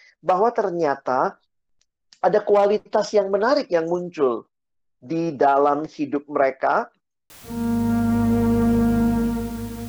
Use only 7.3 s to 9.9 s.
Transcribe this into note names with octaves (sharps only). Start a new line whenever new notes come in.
G#1 A#3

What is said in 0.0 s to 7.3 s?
bahwa ternyata ada kualitas yang menarik yang muncul di dalam hidup mereka